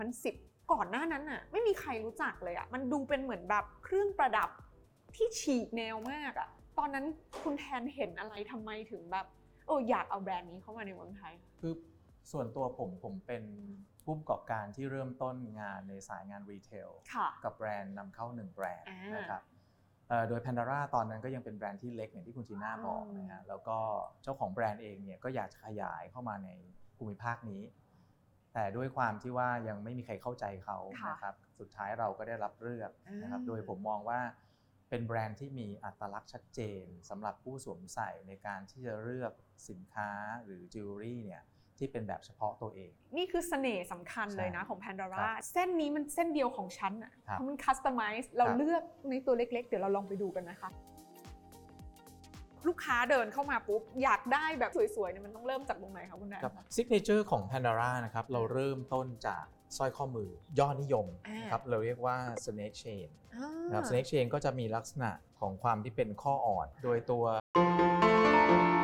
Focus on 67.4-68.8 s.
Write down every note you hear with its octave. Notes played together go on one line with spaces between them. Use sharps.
F3 C6
F3
A3 C6
C6
D4
A#5
F3